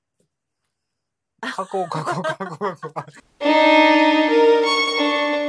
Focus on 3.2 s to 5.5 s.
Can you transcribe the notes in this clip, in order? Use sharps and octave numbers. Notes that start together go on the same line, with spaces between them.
D4 D#4
A#4
C#6
D4